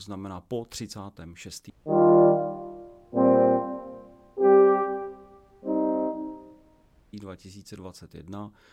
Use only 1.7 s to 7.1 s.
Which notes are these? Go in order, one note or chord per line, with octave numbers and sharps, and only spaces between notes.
D#3 G3 D4 F4
A#2 G3 C4
G3 C4 G4
G3 C4 D#4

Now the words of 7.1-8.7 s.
2021